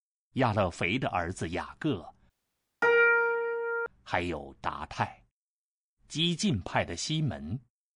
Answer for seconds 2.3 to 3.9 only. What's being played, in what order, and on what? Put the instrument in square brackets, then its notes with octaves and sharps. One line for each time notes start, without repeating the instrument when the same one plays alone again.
[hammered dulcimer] A#4